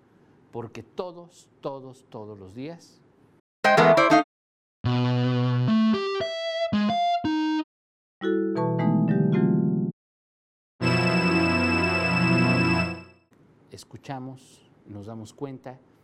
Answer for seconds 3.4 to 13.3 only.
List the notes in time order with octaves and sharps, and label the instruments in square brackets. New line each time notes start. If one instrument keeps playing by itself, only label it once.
[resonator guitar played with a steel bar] G#3 C5 D#5 G5
E3 G#3 A3 B3 A#4
E4 C5 D5
A3 D#4 F5
[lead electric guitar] B2
A3
G4
E5
G#3
F5
D#4
[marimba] G3 E4 F#4 A4
B2 E3 B4 A5 C#6
D#3 E3 G#3 A3 B3 D#4
D3 F#3 G3 G4
E3 F#3 A3 C4 F4 F#4
[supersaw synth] F#2 B2 F3 E4 E7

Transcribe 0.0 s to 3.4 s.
Porque todos, todos, todos los días